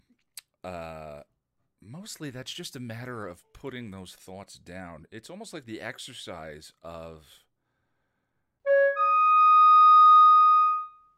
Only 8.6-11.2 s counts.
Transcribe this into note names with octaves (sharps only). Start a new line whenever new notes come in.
C#5
D#6